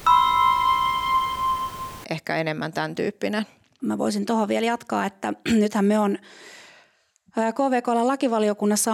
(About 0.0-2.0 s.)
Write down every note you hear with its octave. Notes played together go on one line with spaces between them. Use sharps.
B5 C6 E6